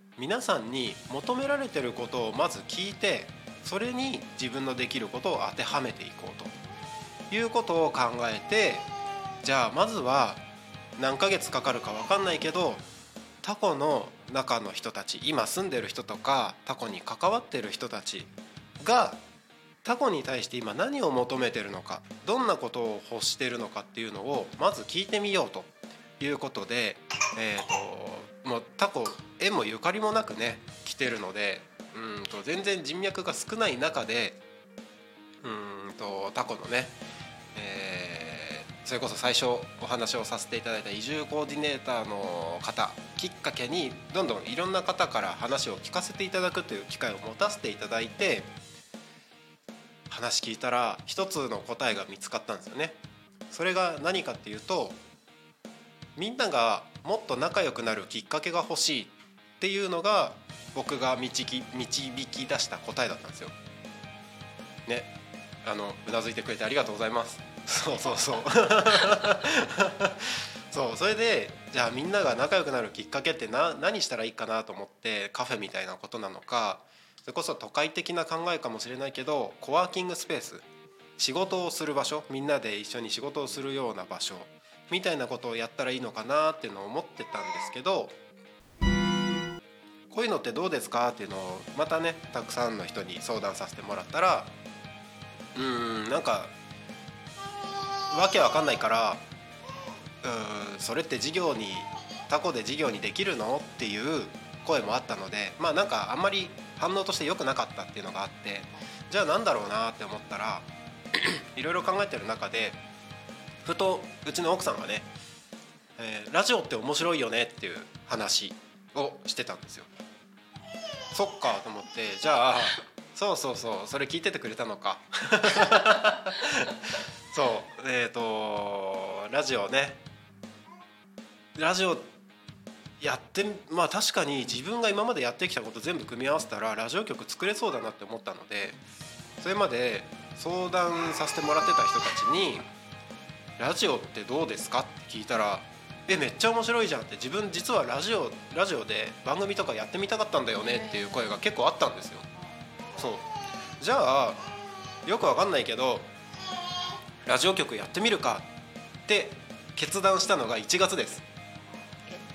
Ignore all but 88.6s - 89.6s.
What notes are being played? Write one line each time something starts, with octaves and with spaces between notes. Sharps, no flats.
E3 G3 B3 F4 B4 B5